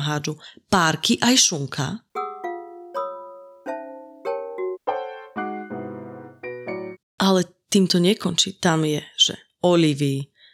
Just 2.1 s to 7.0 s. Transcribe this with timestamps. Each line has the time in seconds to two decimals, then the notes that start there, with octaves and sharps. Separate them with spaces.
2.15 G4 G#4 F#5 D#6 E6
2.44 F4 F5
2.94 C#5 B5 D#6 E6
3.66 C#4 D#4 C5 E5 A5
4.25 G4 A#4 C#5 G5 A5
4.58 F#4
4.87 A4 C5 C#5 F#5 G5
5.36 G#3 D#4 F#4 D6 F#6 C7
5.70 G#2 C3 B3 E4 F#4
6.43 B2 B4 A#6 D7
6.66 A2 F#3 D5 C#7